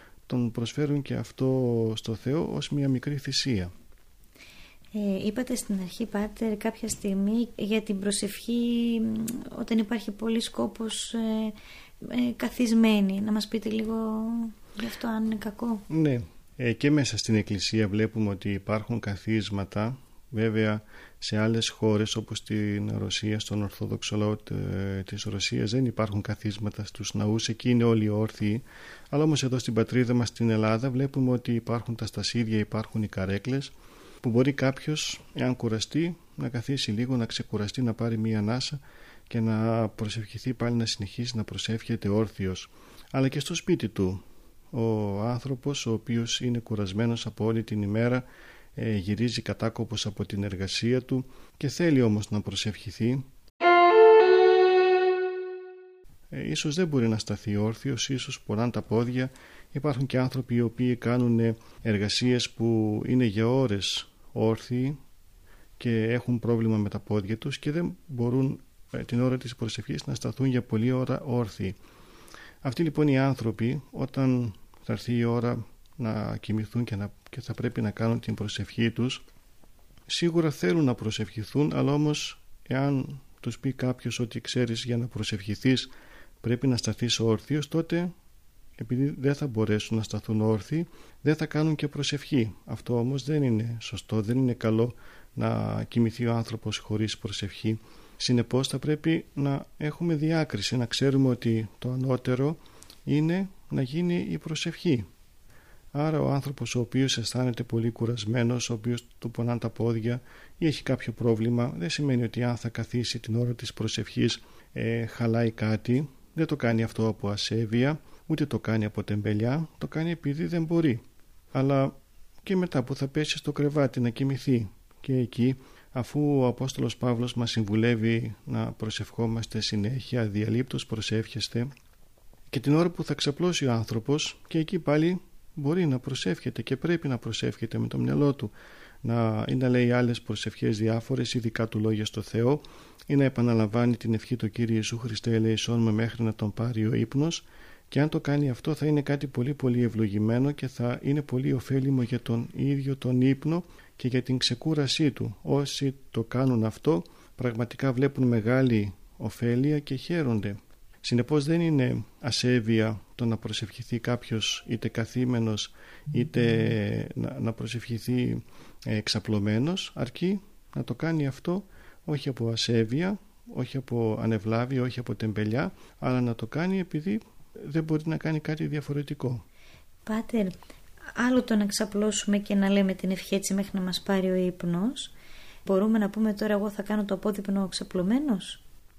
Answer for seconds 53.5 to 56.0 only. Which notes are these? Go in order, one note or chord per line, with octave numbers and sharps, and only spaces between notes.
F4
A4
F#4